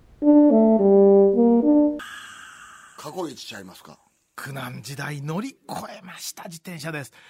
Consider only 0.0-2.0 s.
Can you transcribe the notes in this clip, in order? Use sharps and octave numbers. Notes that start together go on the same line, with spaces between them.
D4
A3
G3
A#3
D4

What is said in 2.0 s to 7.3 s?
過去一ちゃいますか苦難時代乗り越えました自転車です。